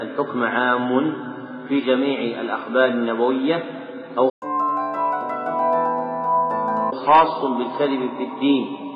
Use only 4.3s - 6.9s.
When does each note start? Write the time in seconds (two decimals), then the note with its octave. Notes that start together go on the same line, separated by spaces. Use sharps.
4.42 D3 C5
4.59 E5
4.68 D3
4.77 G5
4.94 G3 E5
5.12 F#5
5.21 B2
5.29 E5
5.46 E3 F#5
5.59 G5
5.72 E3 A5
5.85 G5
5.98 C3
6.24 B3
6.50 A2 A5
6.68 G5
6.77 C4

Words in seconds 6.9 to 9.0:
خاص بالكذب في الدين